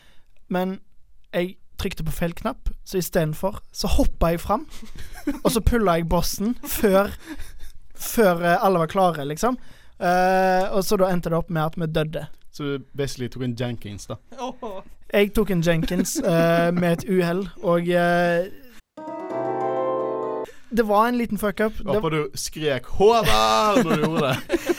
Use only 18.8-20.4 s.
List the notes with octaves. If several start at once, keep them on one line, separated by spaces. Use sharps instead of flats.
D#4
E4
F#4
C3 D#3 A3 E4 G4
F#4 A4
A4 C5
A4 C5
B4 D#5
B4 D#5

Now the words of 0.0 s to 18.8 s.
Men jeg trykte på feil knapp, så istedenfor så hoppa jeg fram. og så pulla jeg bossen før Før eh, alle var klare, liksom. Uh, og så da endte det opp med at vi døde. Så du basically tok en Jenkins, da. Åh. Jeg tok en Jenkins uh, med et uhell, og uh,